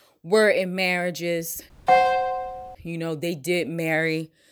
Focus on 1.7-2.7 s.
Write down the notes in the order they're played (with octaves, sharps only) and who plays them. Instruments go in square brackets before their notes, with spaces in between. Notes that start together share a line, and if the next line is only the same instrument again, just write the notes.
[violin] C5 [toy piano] F#5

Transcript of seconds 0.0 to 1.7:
were in marriages.